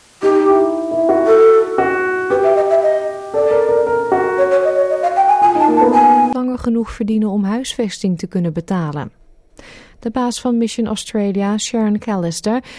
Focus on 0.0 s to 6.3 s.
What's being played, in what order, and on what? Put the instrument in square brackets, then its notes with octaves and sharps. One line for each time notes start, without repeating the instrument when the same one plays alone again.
[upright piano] D#4 [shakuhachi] G4
[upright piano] E4
E4
F#4
[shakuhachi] A4
[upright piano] F#4
[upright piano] G4 [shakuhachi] B4
[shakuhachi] E5
D#5
E5
D#5
[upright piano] A4 [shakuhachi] D5
[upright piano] A#4
A#4
A#4
F#4
[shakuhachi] C#5
C#5
D#5
C#5
D#5
F5
G5
G#5
[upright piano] F4 [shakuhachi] G#5
[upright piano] D#4
[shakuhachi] A5
[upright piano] A#3
[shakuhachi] A5
[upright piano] B3
[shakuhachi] G#5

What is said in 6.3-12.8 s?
langer genoeg verdienen om huisvesting te kunnen betalen. De baas van Mission Australia, Sharon Callister,